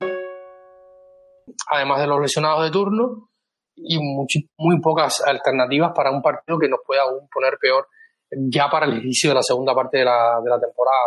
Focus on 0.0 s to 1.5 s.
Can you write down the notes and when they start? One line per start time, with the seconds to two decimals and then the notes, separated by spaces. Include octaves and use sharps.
0.01 F#4 C#5